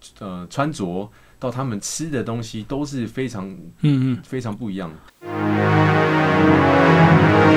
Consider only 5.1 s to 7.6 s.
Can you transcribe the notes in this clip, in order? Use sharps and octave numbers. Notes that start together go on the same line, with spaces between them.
G#2 D#3 F4
F#4
F#2 D#3
F#2 C#3 E3
F#4
G#2 D#3 G#4
A#4